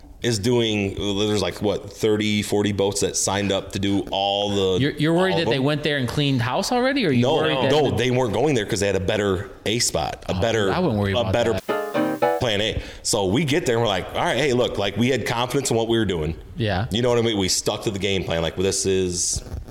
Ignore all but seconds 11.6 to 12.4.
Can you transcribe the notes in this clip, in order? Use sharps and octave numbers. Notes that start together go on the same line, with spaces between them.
G#3 D4 G#4 A4 D#5 F5
A#2 D#3 G3 C4 D#4
E4 B4 D5 E5 F#5 G#5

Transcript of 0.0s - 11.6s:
is doing. There's like what 30, 40 boats that signed up to do all the. You're, you're worried that they went there and cleaned house already, or you No, worried that no, they weren't going there because they had a better A spot, a oh, better, Oh, I wouldn't worry a better that.